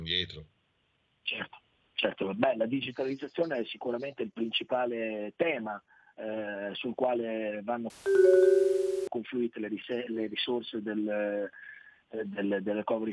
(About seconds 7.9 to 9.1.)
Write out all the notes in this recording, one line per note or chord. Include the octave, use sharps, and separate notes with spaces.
G4
F#4
C#5
F#4
G4